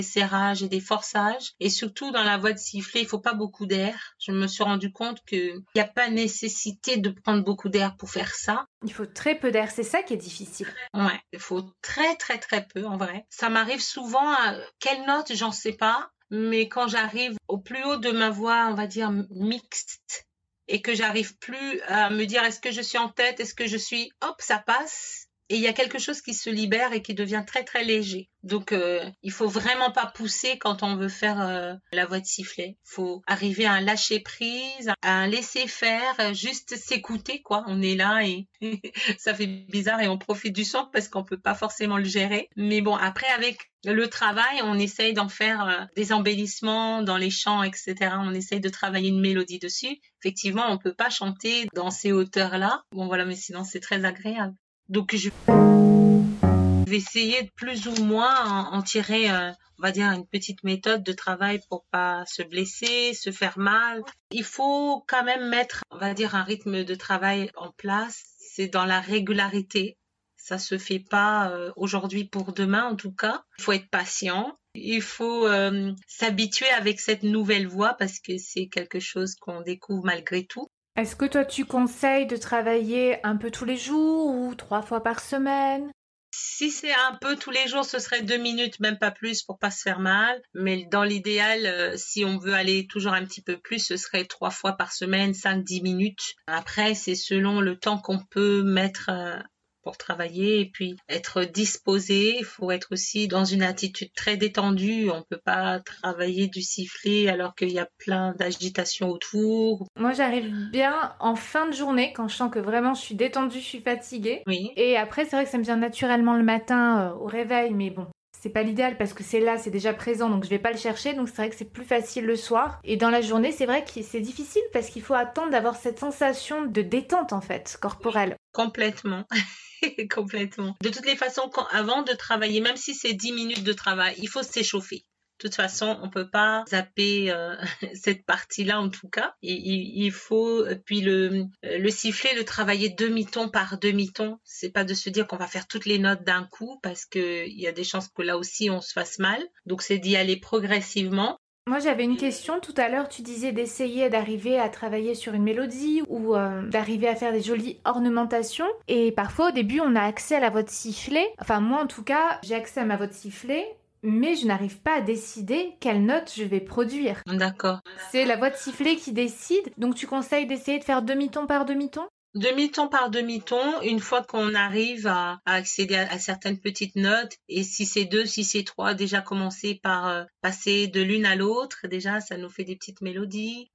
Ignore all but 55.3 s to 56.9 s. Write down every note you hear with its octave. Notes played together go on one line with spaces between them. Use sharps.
D#3 G#3 A#3
F#2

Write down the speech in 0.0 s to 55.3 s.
serrages et des forçages. Et surtout dans la voie de sifflet, il faut pas beaucoup d'air. Je me suis rendu compte qu'il n'y a pas nécessité de prendre beaucoup d'air pour faire ça. Il faut très peu d'air, c'est ça qui est difficile. Ouais, il faut très très très peu en vrai. Ça m'arrive souvent à quelle note, j'en sais pas, mais quand j'arrive au plus haut de ma voix, on va dire mixte, et que j'arrive plus à me dire est-ce que je suis en tête, est-ce que je suis, hop, ça passe et il y a quelque chose qui se libère et qui devient très très léger. Donc euh, il faut vraiment pas pousser quand on veut faire euh, la voix de sifflet. Faut arriver à un lâcher prise, à un laisser faire, juste s'écouter quoi. On est là et ça fait bizarre et on profite du son parce qu'on peut pas forcément le gérer. Mais bon après avec le travail, on essaye d'en faire euh, des embellissements dans les chants, etc. On essaye de travailler une mélodie dessus. Effectivement, on peut pas chanter dans ces hauteurs-là. Bon voilà, mais sinon c'est très agréable. Donc je